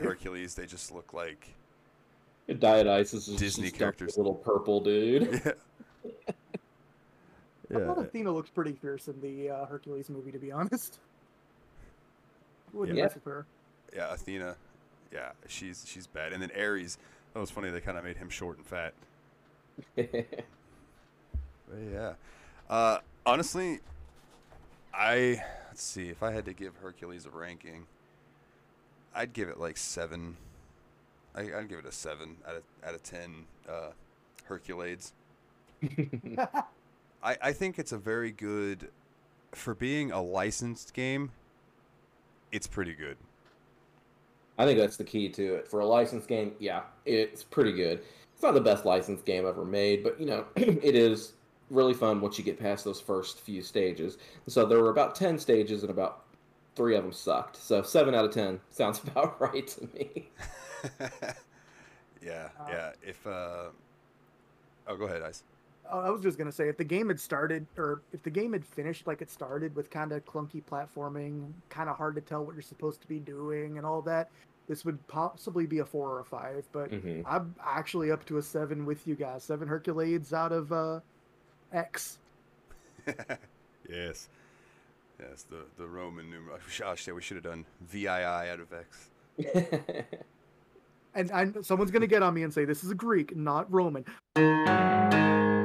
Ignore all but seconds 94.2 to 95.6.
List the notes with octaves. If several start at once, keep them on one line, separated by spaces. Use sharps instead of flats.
D#3
G#2 F#3
F#2
G#2
D#3 G#3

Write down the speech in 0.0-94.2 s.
Hercules, they just look like Dionysus is Disney just stuffed characters. little purple dude. yeah. I thought yeah. Athena looks pretty fierce in the uh, Hercules movie, to be honest. Wouldn't Yeah. mess with her. Yeah, Athena. Yeah, she's she's bad. And then Ares, That was funny. They kind of made him short and fat. But yeah. Uh, honestly, I let's see if I had to give Hercules a ranking, I'd give it like seven. I, I'd give it a seven out of out of ten. Uh, Hercules. I I think it's a very good for being a licensed game. It's pretty good. I think that's the key to it. For a licensed game, yeah, it's pretty good. It's not the best licensed game ever made, but you know, it is really fun once you get past those first few stages. So there were about 10 stages and about 3 of them sucked. So 7 out of 10 sounds about right to me. yeah, yeah. If uh, oh, go ahead, Ice. Oh, I was just gonna say, if the game had started, or if the game had finished like it started with kind of clunky platforming, kind of hard to tell what you're supposed to be doing, and all that, this would possibly be a four or a five. But Mhm. I'm actually up to a seven with you guys. Seven Herculades out of uh, X. yes, yes. The the Roman numeral. Oh shit, we should have done VII out of X. And I, someone's gonna get on me and say this is a Greek, not Roman.